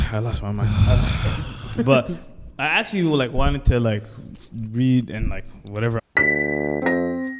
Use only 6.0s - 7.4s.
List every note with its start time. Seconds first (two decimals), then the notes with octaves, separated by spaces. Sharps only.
6.17 D2 B6
6.82 F2 C4 A#6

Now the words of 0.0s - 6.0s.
I lost my mind. but I actually like wanted to like read and like whatever